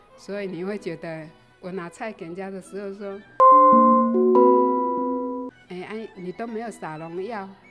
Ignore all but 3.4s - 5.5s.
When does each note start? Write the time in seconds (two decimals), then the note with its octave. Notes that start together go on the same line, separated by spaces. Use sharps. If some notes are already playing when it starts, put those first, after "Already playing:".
Already playing: C5 C6
3.52 D4
3.72 A#3
3.93 A#3
4.14 F#4
4.35 C4 B4 B5
4.57 G#4
4.77 F4
4.97 C4
5.19 C4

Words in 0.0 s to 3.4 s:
所以你会觉得我拿菜给人家的时候说，